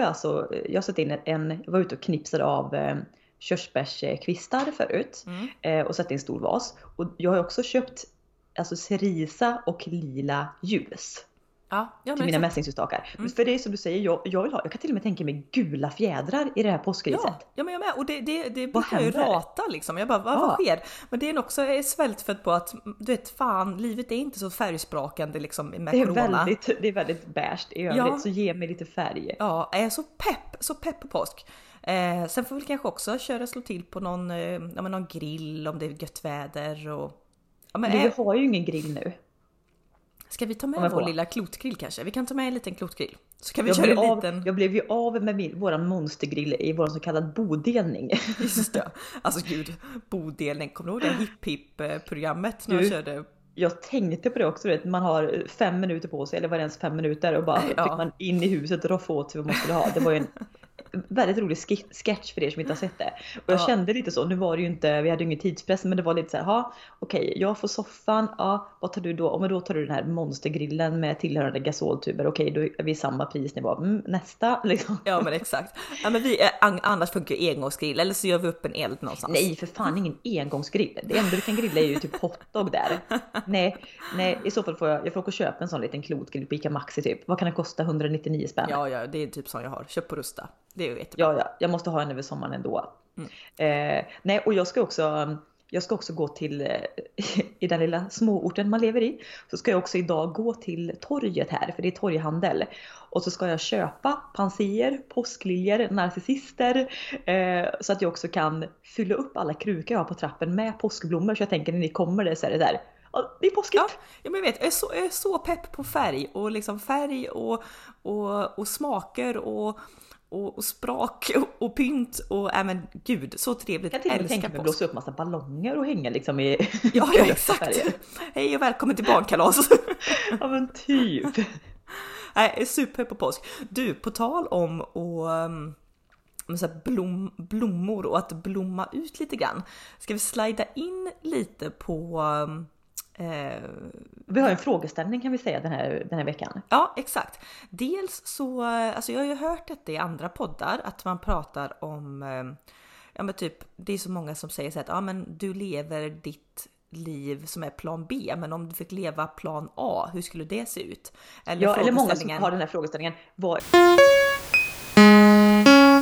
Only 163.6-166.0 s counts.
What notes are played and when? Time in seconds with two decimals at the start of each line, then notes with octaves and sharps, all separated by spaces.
163.74 F4
163.98 C#5
164.54 D#7
164.97 G#3
165.66 C#4